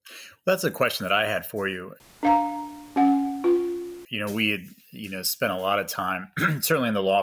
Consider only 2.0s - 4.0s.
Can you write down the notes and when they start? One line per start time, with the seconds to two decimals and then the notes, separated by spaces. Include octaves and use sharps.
2.23 D4 F5 A#5
2.96 C#4 F#5
3.44 F4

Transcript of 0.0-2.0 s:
That's a question that I had for you.